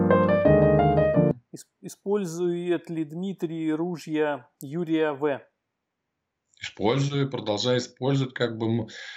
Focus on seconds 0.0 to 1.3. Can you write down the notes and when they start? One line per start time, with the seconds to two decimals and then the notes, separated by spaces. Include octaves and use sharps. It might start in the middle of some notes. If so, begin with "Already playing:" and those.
Already playing: G2 F3 A#3
0.10 C5
0.29 D5
0.45 D#2 D3 G#3 D#5
0.62 D#5
0.79 F5
0.97 D#5
1.13 D3 F3 A#3 D5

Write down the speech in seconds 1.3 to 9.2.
использует ли Дмитрий ружья Юрия В? Использую, продолжаю использовать, как бы